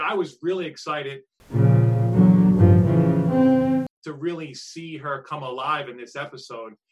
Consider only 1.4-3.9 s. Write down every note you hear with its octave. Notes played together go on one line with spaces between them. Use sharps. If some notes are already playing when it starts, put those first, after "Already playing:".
A#2 C#3 F3
E2 D3 F#3
A1 G2 C#3 F3
C#3 E3 F3
C4